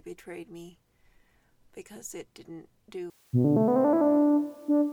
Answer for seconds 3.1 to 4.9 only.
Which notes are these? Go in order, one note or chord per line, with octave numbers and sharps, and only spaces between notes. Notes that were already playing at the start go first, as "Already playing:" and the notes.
B2
D3
A3
B3
C4
D4
E4
D4
D4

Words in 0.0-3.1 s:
betrayed me because it didn't do